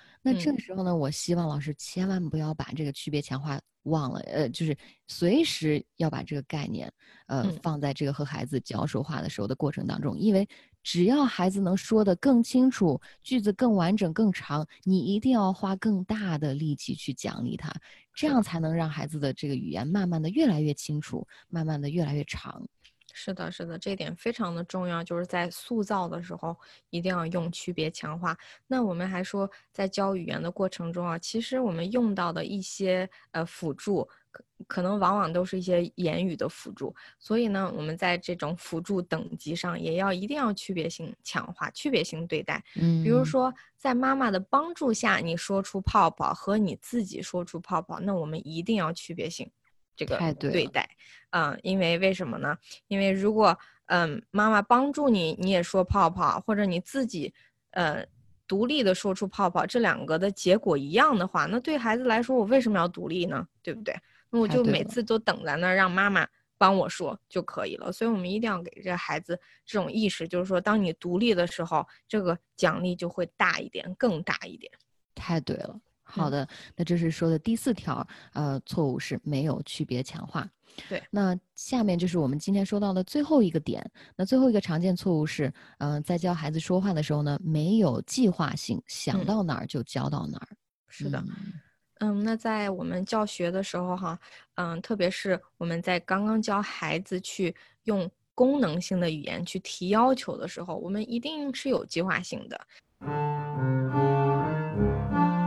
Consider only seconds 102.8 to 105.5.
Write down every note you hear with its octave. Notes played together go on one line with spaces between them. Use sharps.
D3
C3
C#3 D4
D#3
C#2 G#2
F3 D4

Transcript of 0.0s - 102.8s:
那这个时候呢，我希望老师千万不要把这个区别强化忘了，呃，就是随时要把这个概念，呃，放在这个和孩子教说话的时候的过程当中，因为只要孩子能说的更清楚，句子更完整、更长，你一定要花更大的力气去奖励他，这样才能让孩子的这个语言慢慢的越来越清楚，慢慢的越来越长。是的，是的，这点非常的重要，就是在塑造的时候一定要用区别强化。那我们还说，在教语言的过程中啊，其实我们用到的一些呃辅助，可可能往往都是一些言语的辅助。所以呢，我们在这种辅助等级上，也要一定要区别性强化，区别性对待。嗯，比如说，在妈妈的帮助下，你说出泡泡和你自己说出泡泡，那我们一定要区别性。这个对待，嗯，因为为什么呢？因为如果嗯妈妈帮助你，你也说泡泡，或者你自己呃独立的说出泡泡，这两个的结果一样的话，那对孩子来说，我为什么要独立呢？对不对？那我就每次都等在那儿让妈妈帮我说就可以了。所以我们一定要给这孩子这种意识，就是说，当你独立的时候，这个奖励就会大一点，更大一点。太对了。好的，那这是说的第四条，呃，错误是没有区别强化。对，那下面就是我们今天说到的最后一个点。那最后一个常见错误是，嗯，在教孩子说话的时候呢，没有计划性，想到哪儿就教到哪儿。是的，嗯，那在我们教学的时候哈，嗯，特别是我们在刚刚教孩子去用。功能性的语言去提要求的时候，我们一定是有计划性的。